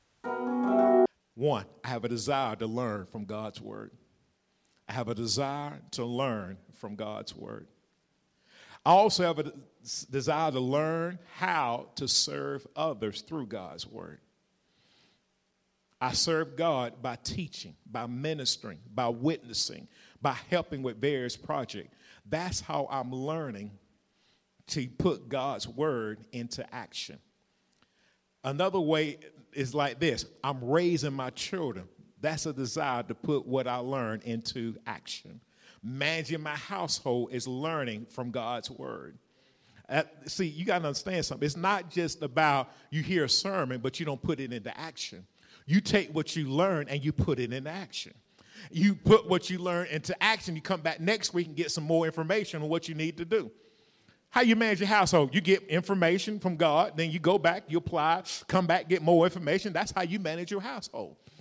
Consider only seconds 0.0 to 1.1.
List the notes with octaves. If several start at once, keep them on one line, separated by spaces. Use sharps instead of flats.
B3 A#4
C#4
G3 E5
F#4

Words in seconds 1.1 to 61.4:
One, I have a desire to learn from God's word. I have a desire to learn from God's word. I also have a desire to learn how to serve others through God's word. I serve God by teaching, by ministering, by witnessing, by helping with various projects. That's how I'm learning to put God's word into action. Another way is like this I'm raising my children. That's a desire to put what I learn into action. Managing my household is learning from God's word. Uh, see, you got to understand something. It's not just about you hear a sermon, but you don't put it into action. You take what you learn and you put it into action. You put what you learn into action. You come back next week and get some more information on what you need to do. How you manage your household? You get information from God, then you go back, you apply, come back, get more information. That's how you manage your household.